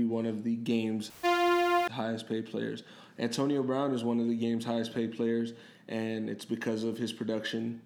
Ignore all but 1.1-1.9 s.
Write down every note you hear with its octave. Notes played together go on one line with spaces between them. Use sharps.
F4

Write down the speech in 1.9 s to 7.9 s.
highest paid players. Antonio Brown is one of the game's highest paid players, and it's because of his production